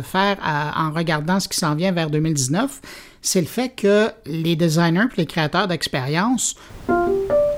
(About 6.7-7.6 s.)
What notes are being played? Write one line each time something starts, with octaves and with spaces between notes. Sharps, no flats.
F4
G4
D5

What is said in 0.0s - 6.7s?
faire en regardant ce qui s'en vient vers 2019, c'est le fait que les designers et les créateurs d'expériences,